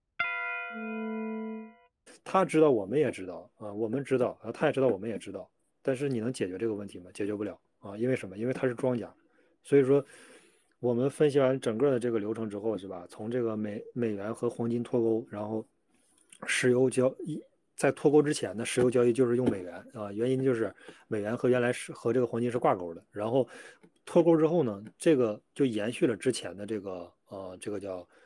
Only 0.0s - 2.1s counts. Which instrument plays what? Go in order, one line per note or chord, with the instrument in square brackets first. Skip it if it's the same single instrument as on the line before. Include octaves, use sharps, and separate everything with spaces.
[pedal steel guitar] B4 F5
[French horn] A3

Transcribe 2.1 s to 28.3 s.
他知道，我们也知道啊，我们知道啊，他也知道，我们也知道。但是你能解决这个问题吗？解决不了啊，因为什么？因为他是庄家。所以说，我们分析完整个的这个流程之后，是吧？从这个美美元和黄金脱钩，然后石油交易在脱钩之前呢，石油交易就是用美元啊，原因就是美元和原来是和这个黄金是挂钩的。然后脱钩之后呢，这个就延续了之前的这个呃这个叫